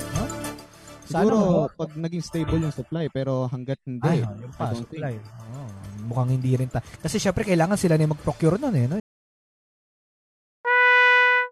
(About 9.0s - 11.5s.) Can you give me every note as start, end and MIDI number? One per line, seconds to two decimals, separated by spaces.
10.68 11.44 71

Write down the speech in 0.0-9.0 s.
Huh? Siguro pag naging stable yung supply pero hanggat hindi, Ay, yung pa, supply. Oh, mukhang hindi rin ta. Kasi syempre kailangan sila na mag-procure nun eh, no?